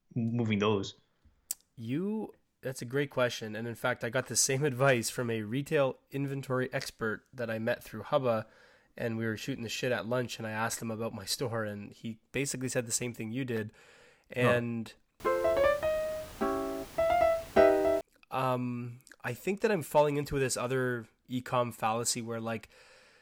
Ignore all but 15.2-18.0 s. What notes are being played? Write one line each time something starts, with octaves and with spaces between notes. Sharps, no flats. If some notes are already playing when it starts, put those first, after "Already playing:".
F4 A4 C5
E5
C#5
D5
D#5
C#4 E4 G4
E5
F5
E5
D#4 G4 B4 D#5 E5
E5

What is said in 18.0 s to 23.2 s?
um I think that I'm falling into this other ecom fallacy where like